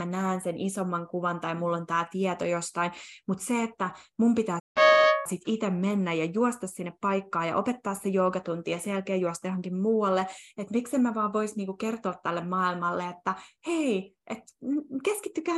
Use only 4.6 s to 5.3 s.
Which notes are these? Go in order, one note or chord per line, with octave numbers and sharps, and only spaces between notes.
C#5 D#5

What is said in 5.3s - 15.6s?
sitten itse mennä ja juosta sinne paikkaan ja opettaa se joogatunti ja sen jälkeen juosta johonkin muualle, että miksi mä vaan vois niinku kertoa tälle maailmalle, että hei, et keskittykää